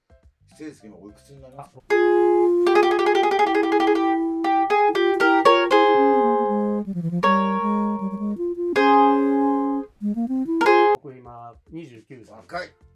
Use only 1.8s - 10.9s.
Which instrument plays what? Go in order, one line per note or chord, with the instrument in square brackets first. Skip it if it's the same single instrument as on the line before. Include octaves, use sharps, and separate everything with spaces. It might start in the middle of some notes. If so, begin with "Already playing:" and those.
[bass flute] F4 [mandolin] G#4
[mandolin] G4
G#4
G4
G#4
G4
G#4
G4
G#4
G4
G#4
[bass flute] E4 [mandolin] G4
[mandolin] G#4
G4
G#4
G4
G#4
G4
G4
G#4
[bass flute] E4
[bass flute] F4 [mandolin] G4
[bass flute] F4
[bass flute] E4 [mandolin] G4 A#4
[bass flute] F4 [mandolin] A#4 C#5
[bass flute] E4 [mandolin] G#4 C5
[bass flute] E4
C#4
C4
A#3
A#3
G#3
G3
F3
E3
F3
[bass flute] G3 [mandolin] A#4 C#5
[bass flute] G#3
G3
G3
G#3
F4
F4
[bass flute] C#4 [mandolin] G#4 C5
[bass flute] G#3
A#3
C4
E4
[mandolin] A#4
[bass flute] F4 [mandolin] G#4 C5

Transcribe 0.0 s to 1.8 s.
失礼ですけど、今おいくつになりますか？